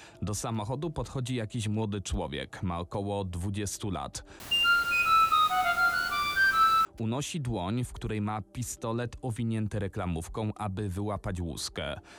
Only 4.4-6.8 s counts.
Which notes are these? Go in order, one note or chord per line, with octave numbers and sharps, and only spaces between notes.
F7
F6
D#7
E6
D#6
F#5
F5
F6
F#6
D6
G6
E6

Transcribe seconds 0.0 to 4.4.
Do samochodu podchodzi jakiś młody człowiek, ma około 20 lat.